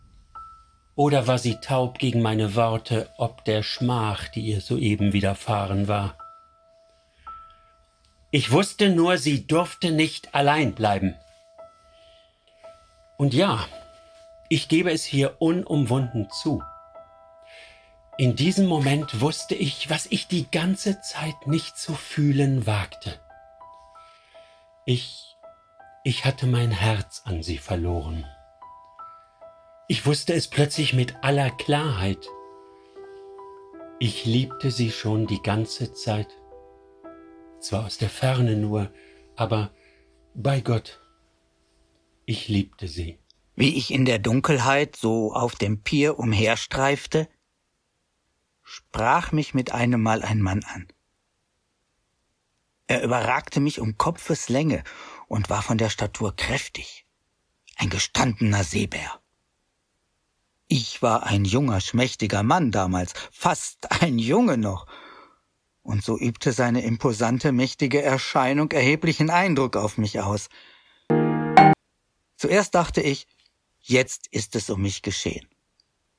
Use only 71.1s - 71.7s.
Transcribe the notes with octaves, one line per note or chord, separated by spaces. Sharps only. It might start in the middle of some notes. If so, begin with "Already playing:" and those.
Already playing: D#3 A#3 F4 G#4
D#3 G3 G5